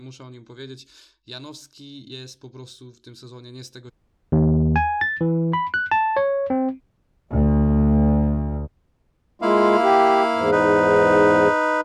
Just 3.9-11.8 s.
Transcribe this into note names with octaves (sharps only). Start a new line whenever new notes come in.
D#2
G#5
A6
E3
B5
F#6
A5
C#5
C4
D2
G#3 A#3 E4 F4 F5
G4
E2 G#2
D#4 B4